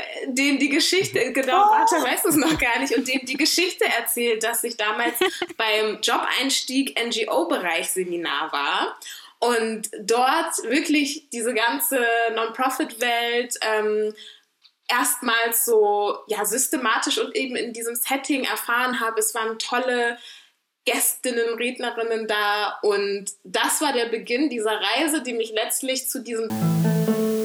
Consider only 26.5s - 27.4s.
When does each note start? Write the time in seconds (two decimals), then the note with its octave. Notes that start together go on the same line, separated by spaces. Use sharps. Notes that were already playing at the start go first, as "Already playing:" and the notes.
Already playing: A2
26.62 E3
26.84 A3
27.08 A3